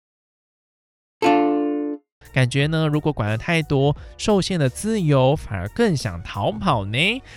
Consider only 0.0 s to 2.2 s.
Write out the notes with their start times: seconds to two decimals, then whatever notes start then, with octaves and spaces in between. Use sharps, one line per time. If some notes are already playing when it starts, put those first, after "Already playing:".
1.22 D4 F4 A4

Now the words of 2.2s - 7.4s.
感觉呢，如果管得太多，受限的自由反而更想逃跑呢。